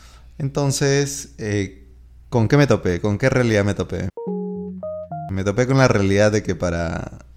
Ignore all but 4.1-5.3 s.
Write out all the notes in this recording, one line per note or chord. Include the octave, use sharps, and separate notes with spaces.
A#4
F#3 G#4
F2
F2 D#5
D#3 F5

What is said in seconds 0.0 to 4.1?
Entonces, eh, ¿con qué me topé? ¿Con qué realidad me topé?